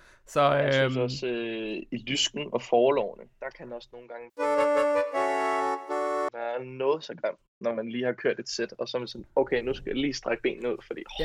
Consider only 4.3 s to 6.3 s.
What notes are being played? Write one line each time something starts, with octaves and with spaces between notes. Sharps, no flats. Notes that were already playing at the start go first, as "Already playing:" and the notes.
D4 A4 B4
A4 C#5
A4 C#5
B4 D5
C#4 F#4 A4 C#5 E5
D4 F#4 A4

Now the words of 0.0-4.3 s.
Så Jeg synes øhm, også, øh, i lysken og forlovene, der kan også nogle gange